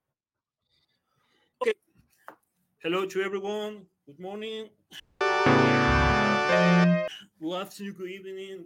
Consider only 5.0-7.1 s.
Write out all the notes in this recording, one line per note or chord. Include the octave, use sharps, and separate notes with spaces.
F#4 G4 A4 D5 A#5
A2 C#3 B3
G#1 C#2 G6
G#3
F3 C5 D#5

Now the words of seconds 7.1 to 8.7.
good afternoon, good evening,